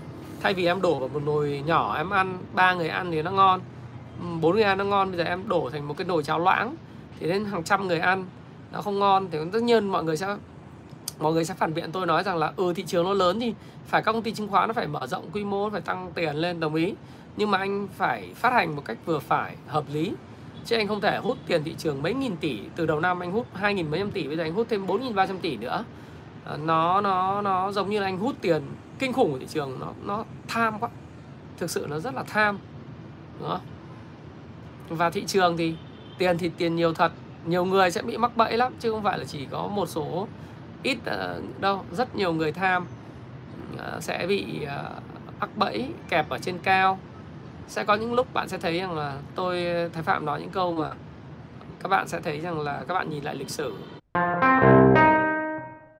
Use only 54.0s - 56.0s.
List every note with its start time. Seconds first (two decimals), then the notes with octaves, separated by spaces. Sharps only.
54.15 F3
54.42 C4
54.62 C2
54.95 D#4